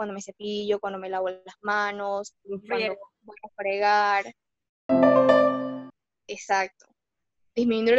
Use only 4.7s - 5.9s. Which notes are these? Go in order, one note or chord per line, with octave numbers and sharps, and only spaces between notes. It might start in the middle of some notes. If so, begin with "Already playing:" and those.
C3 F3 C4 E5
D5
C5
D5